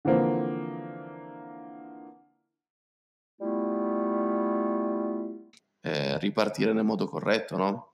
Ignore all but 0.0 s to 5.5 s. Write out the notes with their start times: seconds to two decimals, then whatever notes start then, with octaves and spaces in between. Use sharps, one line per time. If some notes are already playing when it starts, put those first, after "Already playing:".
0.05 D3 E3 F3 A#3 C4
3.40 G3 A3 B3 E4 F4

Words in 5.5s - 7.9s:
eh, ripartire nel modo corretto, no?